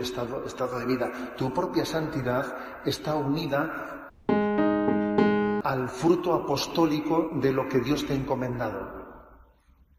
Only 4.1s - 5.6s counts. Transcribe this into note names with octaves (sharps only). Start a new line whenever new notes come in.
G#3
D#4
G#3
G#3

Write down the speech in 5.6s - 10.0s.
al fruto apostólico de lo que Dios te ha encomendado.